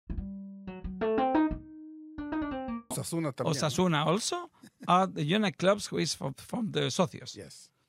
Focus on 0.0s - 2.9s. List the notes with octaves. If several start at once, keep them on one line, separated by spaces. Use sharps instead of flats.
A3
G3
F#3
F#3
A3
C4
D#4
D#4
D4
D#4
D4
C4
A#3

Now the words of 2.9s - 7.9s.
Osasuna también. Osasuna also are the unique clubs who is from, from the socios. Yes.